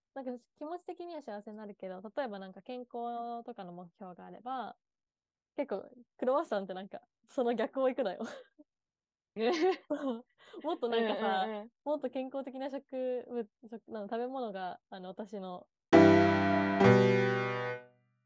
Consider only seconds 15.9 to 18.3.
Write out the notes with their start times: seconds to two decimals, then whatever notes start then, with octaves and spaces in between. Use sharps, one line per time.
15.93 G2 E3 G3 E4
16.80 B2 G3